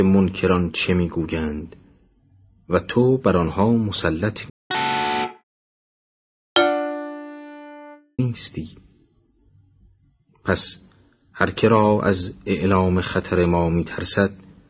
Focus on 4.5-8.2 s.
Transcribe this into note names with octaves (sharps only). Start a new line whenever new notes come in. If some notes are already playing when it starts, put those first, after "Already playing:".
F#4 A4
D4 F4 D5 F#5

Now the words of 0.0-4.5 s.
منکران چه می‌گویند و تو بر آنها مسلط